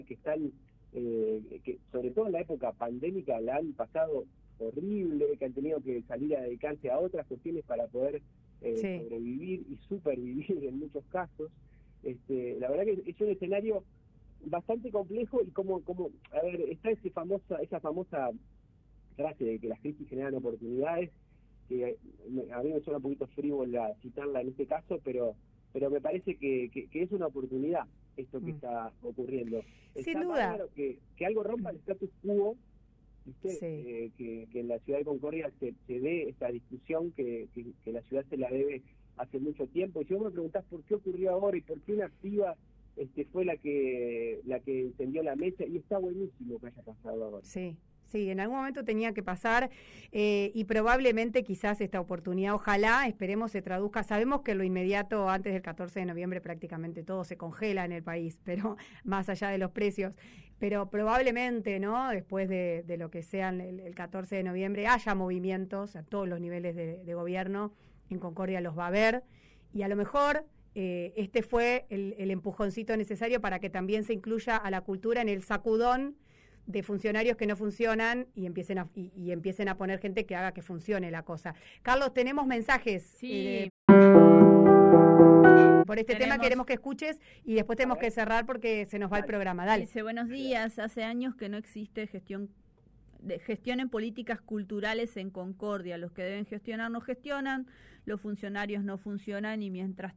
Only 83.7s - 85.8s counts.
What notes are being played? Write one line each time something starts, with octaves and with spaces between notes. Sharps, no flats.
G3
E3
G3
G4
E3
E3
F#4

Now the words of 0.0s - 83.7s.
que están, eh, que sobre todo en la época pandémica la han pasado horrible, que han tenido que salir a dedicarse a otras cuestiones para poder eh, Sí. sobrevivir y supervivir en muchos casos. Este, la verdad que es un escenario bastante complejo y como, como a ver, está ese famosa, esa famosa frase de que las crisis generan oportunidades, que a mí me suena un poquito frívola citarla en este caso, pero pero me parece que, que, que es una oportunidad esto que Mm. está ocurriendo. Sin Está duda. bárbaro Que, que algo rompa el status quo, ¿viste? Sí. Eh, que, que en la ciudad de Concordia se, se dé esta discusión que, que, que la ciudad se la debe hace mucho tiempo. Y si vos me preguntás por qué ocurrió ahora y por qué una piba este, fue la que la que encendió la mesa, y está buenísimo que haya pasado ahora. Sí, sí, en algún momento tenía que pasar eh, y probablemente quizás esta oportunidad, ojalá, esperemos se traduzca. Sabemos que lo inmediato, antes del 14 de noviembre, prácticamente todo se congela en el país, pero más allá de los precios. Pero probablemente, ¿no? Después de, lo que sea el, el 14 de noviembre, haya movimientos a todos los niveles de, de gobierno. En Concordia los va a haber y a lo mejor eh, este fue el, el empujoncito necesario para que también se incluya a la cultura en el sacudón de funcionarios que no funcionan y empiecen a, y, y empiecen a poner gente que haga que funcione la cosa. Carlos, tenemos mensajes Sí, eh,